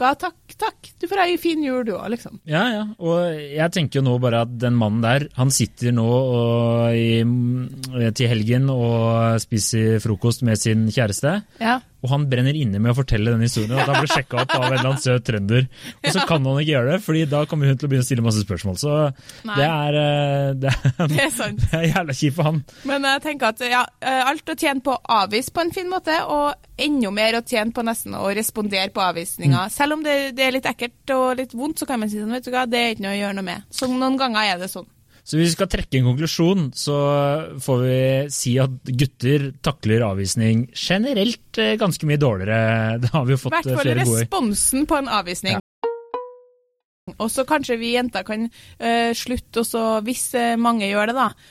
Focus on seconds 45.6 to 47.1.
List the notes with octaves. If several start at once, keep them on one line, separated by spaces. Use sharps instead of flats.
A#4
B4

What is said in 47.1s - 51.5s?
Ja. Og så kanskje vi jenter kan uh, slutte også, hvis eh, mange gjør det, da,